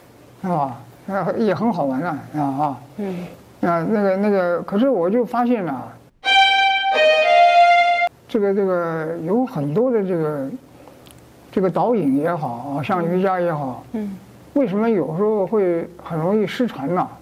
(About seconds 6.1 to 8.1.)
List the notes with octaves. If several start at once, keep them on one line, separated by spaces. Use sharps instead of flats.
G5
D#5
F5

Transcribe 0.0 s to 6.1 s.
是吧？那也很好玩啊，啊嗯。啊，那个那个，可是我就发现啊，